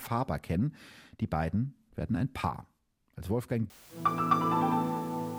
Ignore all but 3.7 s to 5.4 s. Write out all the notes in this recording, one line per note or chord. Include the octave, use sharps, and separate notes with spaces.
A2 E3 B3
D6
E6
D6
B5
A5
G5
A5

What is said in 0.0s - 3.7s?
Faber kennen. Die beiden werden ein Paar. Als Wolfgang